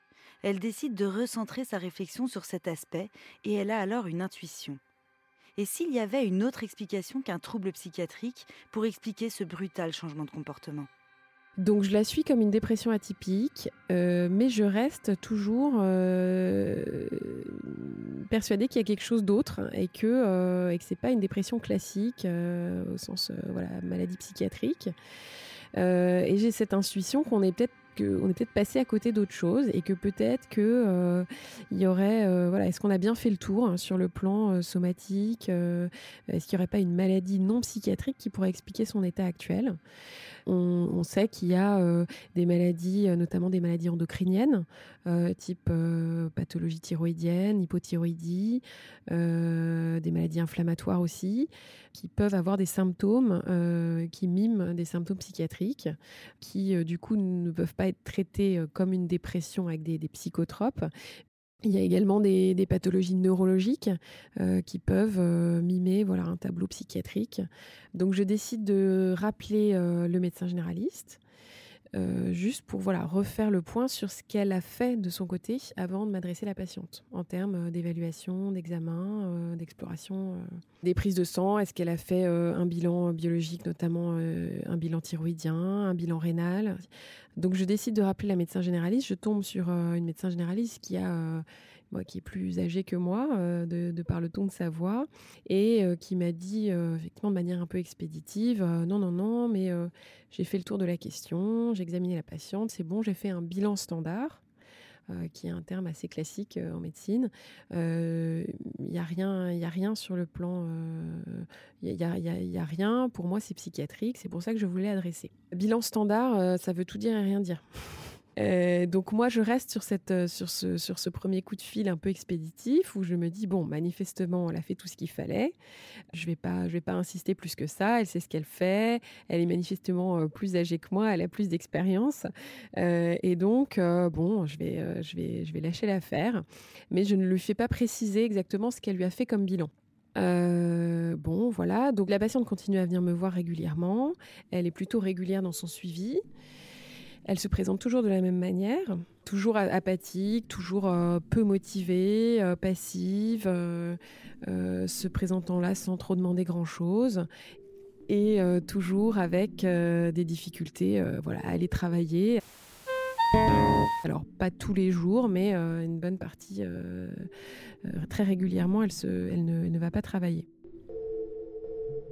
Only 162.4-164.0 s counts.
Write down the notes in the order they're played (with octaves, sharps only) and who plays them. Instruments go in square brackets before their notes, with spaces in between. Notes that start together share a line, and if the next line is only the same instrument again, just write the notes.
[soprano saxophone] C5
A#5
[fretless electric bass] F1 A3
D2 G#2 C#3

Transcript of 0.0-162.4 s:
Elle décide de recentrer sa réflexion sur cet aspect et elle a alors une intuition. Et s'il y avait une autre explication qu'un trouble psychiatrique pour expliquer ce brutal changement de comportement? Donc je la suis comme une dépression atypique, euh, mais je reste toujours euh, persuadée qu'il y a quelque chose d'autre et que euh, et que c'est pas une dépression classique au sens voilà maladie psychiatrique. et j'ai cette intuition qu'on est peut-être qu'on est peut-être passé à côté d'autre chose et que peut-être que euh, il y aurait euh, voilà est-ce qu'on a bien fait le tour hein, sur le plan euh, somatique est-ce qu'il n'y aurait pas une maladie non psychiatrique qui pourrait expliquer son état actuel? On, on, sait qu'il y a des maladies notamment des maladies endocriniennes type pathologie thyroïdienne hypothyroïdie des maladies inflammatoires aussi qui peuvent avoir des symptômes qui miment des symptômes psychiatriques qui du coup ne peuvent pas être traités euh, comme une dépression avec des, psychotropes. Il y a également des, pathologies neurologiques euh, qui peuvent euh, mimer voilà un tableau psychiatrique. Donc je décide de rappeler le médecin généraliste euh, juste pour voilà refaire le point sur ce qu'elle a fait de son côté avant de m'adresser la patiente en termes d'évaluation, d'examen, d'exploration, des prises de sang. Est-ce qu'elle a fait un bilan biologique, notamment un bilan thyroïdien, un bilan rénal? Donc je décide de rappeler la médecin généraliste. Je tombe sur une médecin généraliste qui a moi, qui est plus âgé que moi, euh, de, par le ton de sa voix, et euh, qui m'a dit, euh, effectivement, de manière un peu expéditive, non, non, non, mais j'ai fait le tour de la question, j'ai examiné la patiente, c'est bon, j'ai fait un bilan standard. qui est un terme assez classique en médecine. Il n'y a rien, il a rien sur le plan, il n'y a, y a, rien. Pour moi, c'est psychiatrique. C'est pour ça que je voulais adresser. Bilan standard, ça veut tout dire et rien dire. Euh, donc moi, je reste sur, cette, euh, ce, sur ce premier coup de fil un peu expéditif où je me dis, bon, manifestement, elle a fait tout ce qu'il fallait. Je vais pas, vais pas insister plus que ça. Elle sait ce qu'elle fait. Elle est manifestement euh, plus âgée que moi. Elle a plus d'expérience. et donc, bon, je vais, je, vais, je vais lâcher l'affaire. Mais je ne lui fais pas préciser exactement ce qu'elle lui a fait comme bilan. bon, voilà. Donc la patiente continue à venir me voir régulièrement. Elle est plutôt régulière dans son suivi. Elle se présente toujours de la même manière, toujours apathique, toujours euh, peu motivée, euh, passive, euh, se présentant là sans trop demander grand-chose et toujours avec des difficultés voilà, à aller travailler.